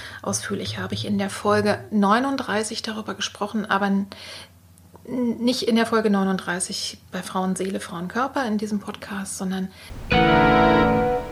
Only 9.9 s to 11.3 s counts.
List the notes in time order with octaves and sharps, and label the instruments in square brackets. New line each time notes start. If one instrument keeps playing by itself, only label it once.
[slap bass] A1 [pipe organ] D3 E4 A#4 [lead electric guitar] B4 F#5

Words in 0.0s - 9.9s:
ausführlich habe ich in der Folge 39 darüber gesprochen, aber nicht in der Folge 39 bei Frauen Seele, Frauen Körper in diesem Podcast, sondern